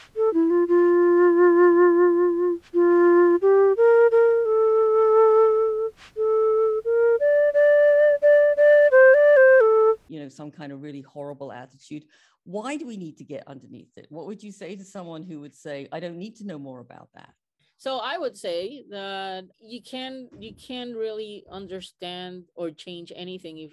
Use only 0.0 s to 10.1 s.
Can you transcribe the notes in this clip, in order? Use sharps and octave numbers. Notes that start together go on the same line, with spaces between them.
A4
E4
F4
F4
F4
G4
A#4
A#4
A4
A4
A#4
D5
D5
D5
D5
C5
D5
C5
A4